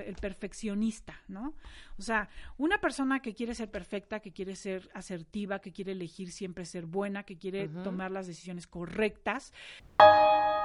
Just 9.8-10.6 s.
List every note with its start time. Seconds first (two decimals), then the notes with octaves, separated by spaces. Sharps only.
10.00 D#5 G#5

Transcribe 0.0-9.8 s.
el perfeccionista, ¿no? O sea, una persona que quiere ser perfecta, que quiere ser asertiva, que quiere elegir siempre ser buena, que quiere tomar las decisiones correctas